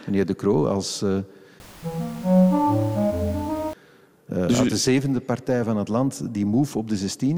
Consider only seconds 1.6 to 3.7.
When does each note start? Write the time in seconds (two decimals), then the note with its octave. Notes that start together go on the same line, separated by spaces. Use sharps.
1.83 E3
1.99 A#3
2.21 F#3
2.51 D4
2.68 A2
2.94 G#3
3.12 F2
3.33 D4
3.48 D#4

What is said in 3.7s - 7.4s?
eh, eh, Dus uit de zevende partij van het land die move op de 16